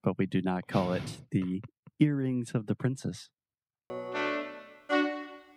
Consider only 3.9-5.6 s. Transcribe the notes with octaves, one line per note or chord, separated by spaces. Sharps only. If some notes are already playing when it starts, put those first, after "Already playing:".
Already playing: B2 F#3
A3 D4
D4 F#4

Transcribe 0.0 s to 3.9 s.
but we do not call it the earrings of the princess.